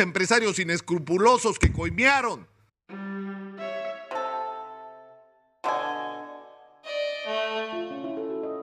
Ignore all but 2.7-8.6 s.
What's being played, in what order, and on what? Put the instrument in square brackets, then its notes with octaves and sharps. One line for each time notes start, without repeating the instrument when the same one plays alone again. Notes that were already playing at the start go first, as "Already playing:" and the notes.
[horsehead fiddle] G3
C#5 E5
[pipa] C3 A4
B2 D3 D#5 G#5
[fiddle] D5 D#5
A3
[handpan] F4
C#4
E4
A4
F#4
D#5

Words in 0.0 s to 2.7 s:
empresarios inescrupulosos que coimearon